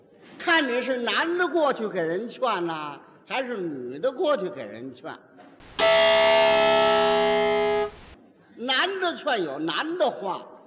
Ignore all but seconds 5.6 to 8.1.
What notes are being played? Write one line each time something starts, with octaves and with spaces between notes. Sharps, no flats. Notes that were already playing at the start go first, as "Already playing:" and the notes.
G#4 E5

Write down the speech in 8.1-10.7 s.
男的劝有男的话，